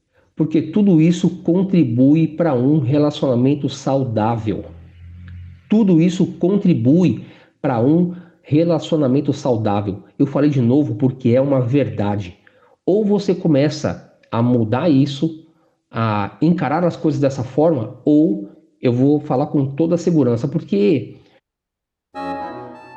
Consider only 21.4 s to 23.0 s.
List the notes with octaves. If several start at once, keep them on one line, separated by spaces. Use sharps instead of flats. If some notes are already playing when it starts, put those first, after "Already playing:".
F2 C#4 D#5 G#5 E6
B3 D#4 E4
B2
A5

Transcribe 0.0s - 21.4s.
Porque tudo isso contribui para um relacionamento saudável. Tudo isso contribui para um relacionamento saudável. Eu falei de novo porque é uma verdade. Ou você começa a mudar isso, a encarar as coisas dessa forma, ou eu vou falar com toda a segurança, porque